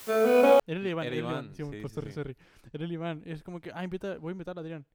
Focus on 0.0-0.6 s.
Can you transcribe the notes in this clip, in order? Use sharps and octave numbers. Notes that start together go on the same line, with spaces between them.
A3
B3
C#4